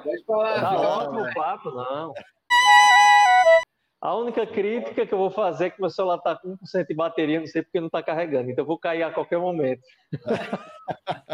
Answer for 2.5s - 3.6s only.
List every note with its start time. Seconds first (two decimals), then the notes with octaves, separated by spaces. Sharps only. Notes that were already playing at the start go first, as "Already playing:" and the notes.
Already playing: B5
2.66 G#5
2.91 F#5
2.96 G#5
3.26 F#5
3.45 E5